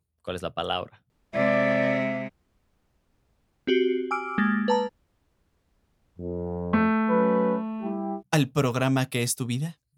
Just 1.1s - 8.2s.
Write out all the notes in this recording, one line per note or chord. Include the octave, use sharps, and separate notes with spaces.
C3 G#3 D5 E5
C4 F#4 G4
G#5 D6 E6 F6 D7
G#3 A#3 A6
B4 A5 A#5
F2
A3
F#3 C#4 B4
G3 E4 G4